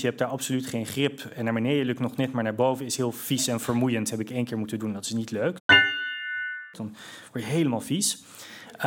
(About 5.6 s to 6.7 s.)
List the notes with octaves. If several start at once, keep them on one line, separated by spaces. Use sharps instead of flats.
F#6 A6 C7 F7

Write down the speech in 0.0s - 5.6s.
Je hebt daar absoluut geen grip. En naar beneden lukt nog net, maar naar boven is heel vies en vermoeiend. Heb ik één keer moeten doen, dat is niet leuk.